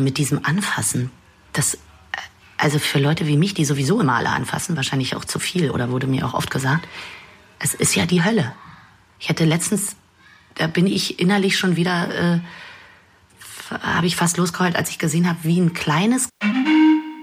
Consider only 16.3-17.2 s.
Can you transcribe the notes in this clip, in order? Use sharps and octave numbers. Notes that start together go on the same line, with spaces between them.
G#3
C4
D#4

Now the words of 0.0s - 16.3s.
mit diesem Anfassen. Das, äh, also für Leute wie mich, die sowieso immer alle anfassen, wahrscheinlich auch zu viel oder wurde mir auch oft gesagt, es ist ja die Hölle. Ich hatte letztens, da bin ich innerlich schon wieder, äh, habe ich fast losgeheult, als ich gesehen habe, wie ein kleines